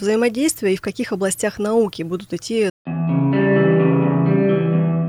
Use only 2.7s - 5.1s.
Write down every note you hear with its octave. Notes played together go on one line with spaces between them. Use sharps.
E2
C#3
G3
E3
C#3
E2
G3
E3
E2